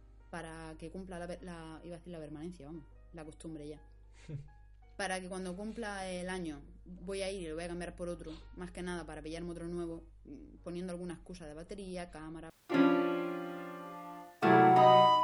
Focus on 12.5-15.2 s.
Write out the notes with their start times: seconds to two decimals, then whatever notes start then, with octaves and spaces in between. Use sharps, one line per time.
12.69 F3 C#4 D4 F4 G4
14.42 C3 F#3 G3 A3 A#3 E4 F#5
14.76 D#4 D#5 B5